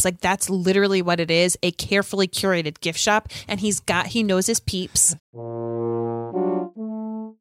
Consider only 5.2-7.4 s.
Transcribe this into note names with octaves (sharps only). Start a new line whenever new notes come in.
A#2
F#3 G3 D4 F4 F#4
A3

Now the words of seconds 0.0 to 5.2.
Like that's literally what it is, a carefully curated gift shop and he's got he knows his peeps.